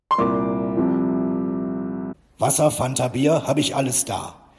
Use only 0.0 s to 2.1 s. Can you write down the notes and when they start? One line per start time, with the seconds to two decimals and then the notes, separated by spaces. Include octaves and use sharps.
0.11 C6
0.18 C2 A#2 A#3 D6
0.77 C2 C3 F3